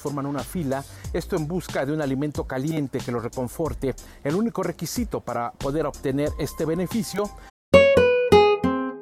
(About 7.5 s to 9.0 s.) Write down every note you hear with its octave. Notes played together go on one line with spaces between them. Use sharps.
C#5
B4
G#4
C4